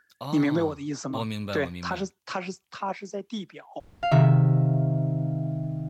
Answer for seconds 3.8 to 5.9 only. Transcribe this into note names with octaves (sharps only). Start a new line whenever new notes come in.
F5
C3 D#3 E5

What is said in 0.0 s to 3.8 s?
你明白我的意思吗？哦我明白，我对，明白。它是它是它是在地表。